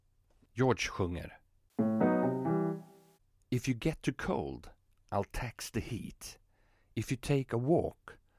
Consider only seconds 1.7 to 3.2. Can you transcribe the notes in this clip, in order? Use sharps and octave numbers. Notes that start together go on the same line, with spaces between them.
A2
F#3 B3 D#4
C3
E3 G3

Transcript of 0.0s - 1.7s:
George sjunger